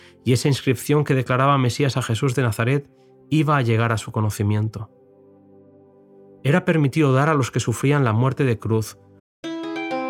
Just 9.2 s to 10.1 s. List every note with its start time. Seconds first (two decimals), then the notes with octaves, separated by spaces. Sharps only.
9.44 E4
9.63 G#4
9.76 G5
9.91 C4